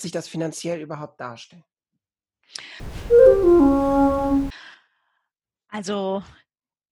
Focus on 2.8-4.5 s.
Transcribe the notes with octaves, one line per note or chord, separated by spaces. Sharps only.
A#4
C5
G4
F4
C#4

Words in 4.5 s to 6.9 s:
Also,